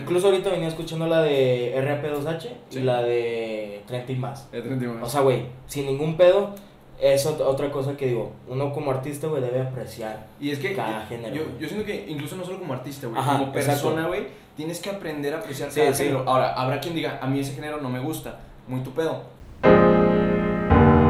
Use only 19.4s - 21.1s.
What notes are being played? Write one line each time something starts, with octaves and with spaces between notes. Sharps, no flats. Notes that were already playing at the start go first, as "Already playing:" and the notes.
A#1 G#2 F3 G#3 C4
F1 D#2 D3 G3